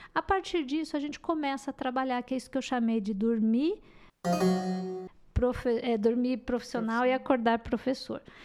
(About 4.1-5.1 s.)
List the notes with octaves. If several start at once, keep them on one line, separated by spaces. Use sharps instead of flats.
F3
D#4
F#3